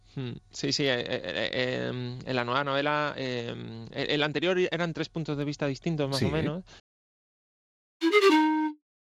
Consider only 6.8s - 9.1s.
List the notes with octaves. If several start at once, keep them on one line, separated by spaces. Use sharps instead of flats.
E4
G#4
G4
D#4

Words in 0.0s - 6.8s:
Hmm. Sí, sí. Eh, eh, em, en la nueva novela, em, el anterior eran tres puntos de vista distintos más o menos,